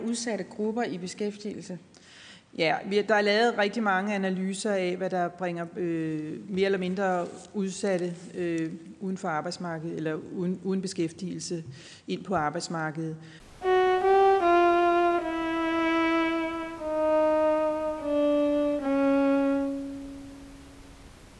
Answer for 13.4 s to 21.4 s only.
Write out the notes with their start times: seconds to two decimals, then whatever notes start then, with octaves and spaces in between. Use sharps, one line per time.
13.63 F#4
14.04 G4
14.43 F4
15.23 E4
16.83 D#4
18.02 D4
18.82 C#4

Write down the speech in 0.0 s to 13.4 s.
udsatte grupper i beskæftigelse? Ja, der er lavet rigtig mange analyser af, hvad der bringer øh, mere eller mindre udsatte øh, uden for arbejdsmarkedet eller uden, uden beskæftigelse ind på arbejdsmarkedet.